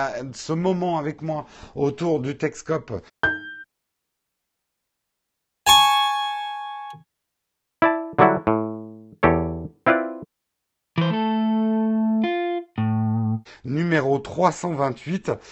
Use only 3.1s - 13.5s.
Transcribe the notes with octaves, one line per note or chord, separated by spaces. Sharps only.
G6
G#5 A5 C#6
E4 D5 A5
D3 F#3 G3 D4 E4 F#4
A2
E2 G4 A4 C#5
C4 E4 F4 B4 D5
E3 C5
A3 A4
F4
A2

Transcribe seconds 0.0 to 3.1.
ce moment avec moi autour du Texcope